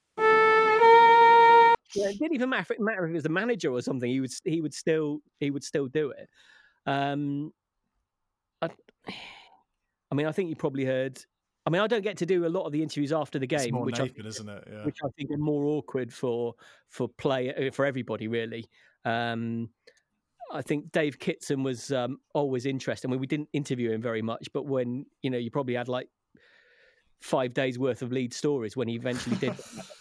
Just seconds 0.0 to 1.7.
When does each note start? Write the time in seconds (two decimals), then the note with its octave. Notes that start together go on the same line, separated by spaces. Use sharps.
0.20 A4
0.81 A#4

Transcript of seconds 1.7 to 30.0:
Yeah, it didn't even matter if, matter if it was the manager or something. He would he would still he would still do it. Um, I, I mean, I think you probably heard. I mean, I don't get to do a lot of the interviews after the game, which I, Nathan, isn't it? Yeah, which I think are more awkward for for play uh, for everybody really. Um, I think Dave Kitson was um, always interesting. I mean, we didn't interview him very much, but when you know, you probably had like five days worth of lead stories when he eventually did